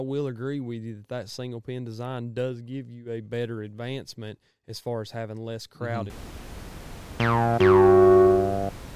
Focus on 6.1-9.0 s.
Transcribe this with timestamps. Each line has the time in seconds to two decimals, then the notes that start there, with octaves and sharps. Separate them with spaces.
7.20 A#2
7.60 G2 F#4